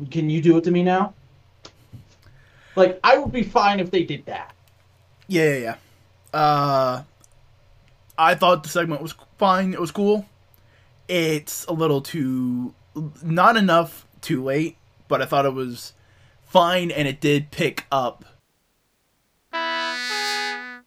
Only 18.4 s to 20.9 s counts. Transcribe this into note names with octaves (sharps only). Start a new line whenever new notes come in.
B3 E4
G#4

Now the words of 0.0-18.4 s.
Can you do it to me now?" Like I would be fine if they did that. Yeah, yeah, yeah. Uh, I thought the segment was fine. It was cool. It's a little too, not enough too late, but I thought it was fine, and it did pick up